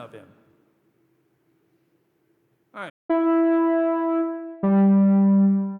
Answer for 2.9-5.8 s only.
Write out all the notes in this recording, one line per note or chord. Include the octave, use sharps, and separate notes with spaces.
E4
G3